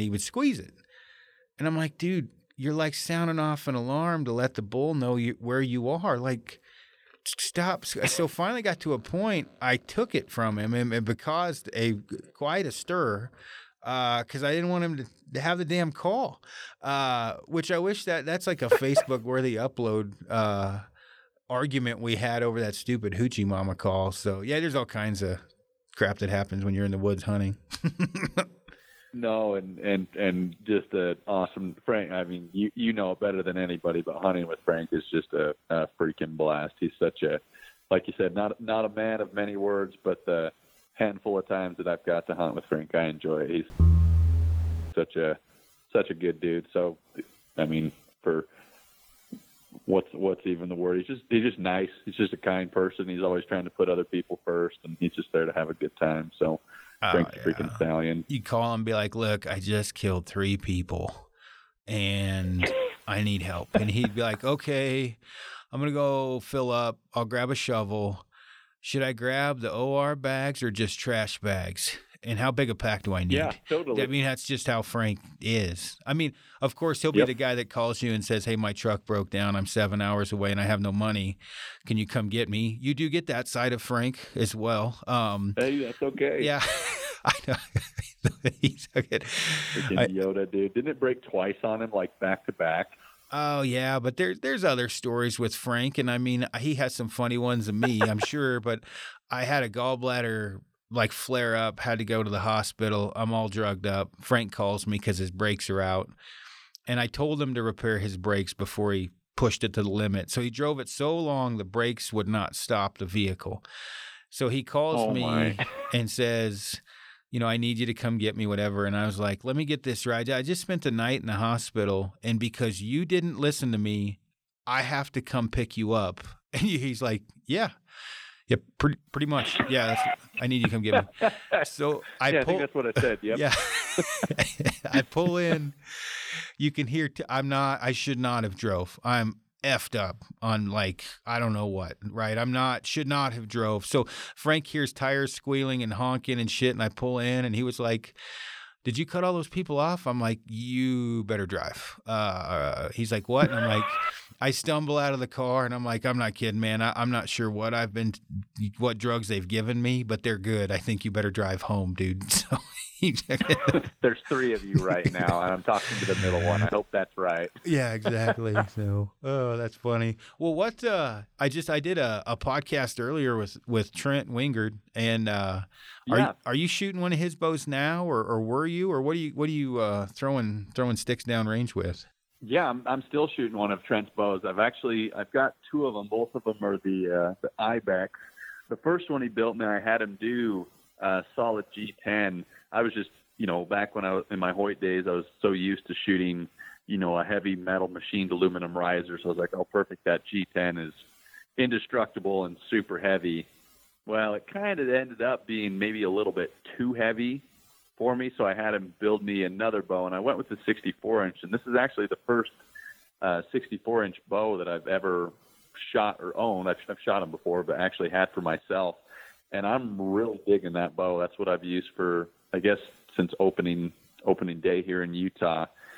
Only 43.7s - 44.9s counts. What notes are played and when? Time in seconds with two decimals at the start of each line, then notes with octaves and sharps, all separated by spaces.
43.80 E2